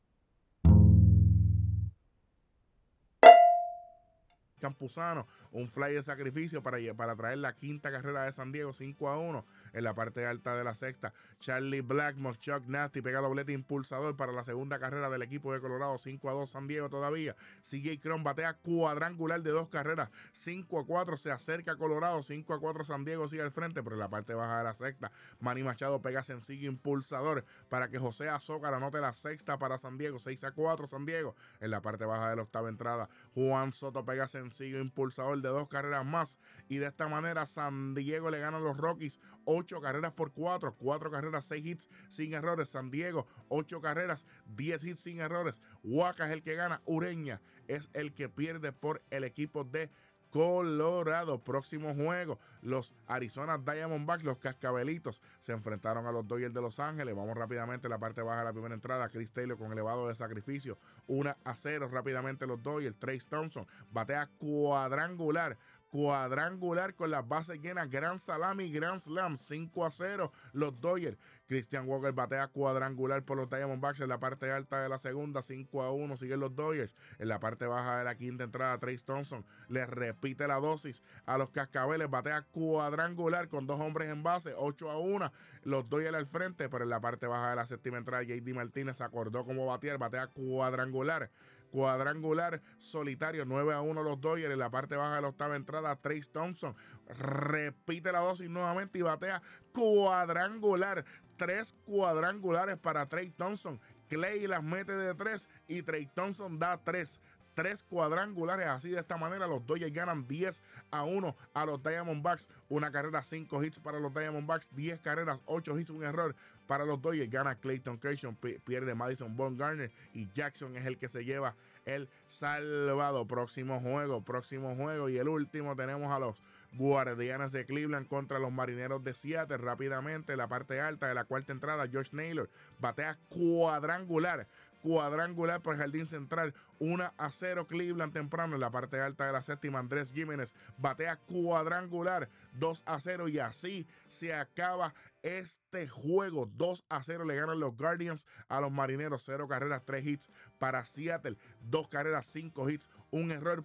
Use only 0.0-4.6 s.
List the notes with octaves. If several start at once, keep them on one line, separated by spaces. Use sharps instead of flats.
E2 G#2
E5 F5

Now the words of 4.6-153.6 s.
Campuzano. Un fly de sacrificio para, para traer la quinta carrera de San Diego. 5 a 1. En la parte alta de la sexta, Charlie Blackmore, Chuck Nasty pega doblete impulsador para la segunda carrera del equipo de Colorado. 5 a 2 San Diego todavía. CJ Cron batea cuadrangular de dos carreras. 5 a 4 se acerca Colorado. 5 a 4 San Diego sigue al frente, pero en la parte baja de la sexta, Manny Machado pega sencillo impulsador para que José Azócar anote la sexta para San Diego. 6 a 4 San Diego. En la parte baja de la octava entrada, Juan Soto pega sencillo impulsador de dos carreras más. Y de esta manera San Diego le gana a los Rockies 8 carreras por 4. 4 carreras, 6 hits sin errores. San Diego 8 carreras, 10 hits sin errores. Huaca es el que gana. Ureña es el que pierde por el equipo de Colorado. Próximo juego, los Arizona Diamondbacks, los Cascabelitos, se enfrentaron a los Dodgers de Los Ángeles. Vamos rápidamente a la parte baja de la primera entrada. Chris Taylor con elevado de sacrificio. 1 a 0 rápidamente los Dodgers. Trace Thompson batea cuadrangular cuadrangular con las bases llenas. Gran salami, gran slam. 5 a 0. Los Dodgers. Christian Walker batea cuadrangular por los Diamondbacks en la parte alta de la segunda. 5 a 1. Siguen los Dodgers. En la parte baja de la quinta entrada, Trace Thompson le repite la dosis a los Cascabeles. Batea cuadrangular con dos hombres en base. 8 a 1. Los Dodgers al frente. Pero en la parte baja de la séptima entrada, JD Martínez acordó como batear. Batea cuadrangular cuadrangular solitario, 9 a 1 los Dodgers en la parte baja de la octava entrada, Trace Thompson. Repite la dosis nuevamente y batea cuadrangular, tres cuadrangulares para Trace Thompson, Clay las mete de tres y Trey Thompson da tres tres cuadrangulares. Así de esta manera, los Dodgers ganan 10 a 1 a los Diamondbacks. Una carrera, 5 hits para los Diamondbacks, 10 carreras, 8 hits, un error para los Dodgers. Gana Clayton Kershaw, pierde Madison Garner y Jackson es el que se lleva el salvado. Próximo juego, próximo juego. Y el último tenemos a los Guardianes de Cleveland contra los Marineros de Seattle. Rápidamente, la parte alta de la cuarta entrada, George Naylor batea cuadrangular cuadrangular por el Jardín Central. 1 a 0 Cleveland temprano en la parte alta de la séptima. Andrés Jiménez batea cuadrangular 2 a 0 y así se acaba este juego. 2 a 0 le ganan los Guardians a los Marineros. 0 carreras, 3 hits para Seattle. 2 carreras, 5 hits. Un error